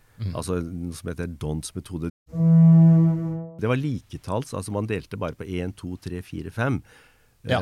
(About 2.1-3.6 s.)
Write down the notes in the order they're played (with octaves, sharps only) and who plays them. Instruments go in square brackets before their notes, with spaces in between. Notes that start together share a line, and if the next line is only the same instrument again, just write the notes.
[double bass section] E3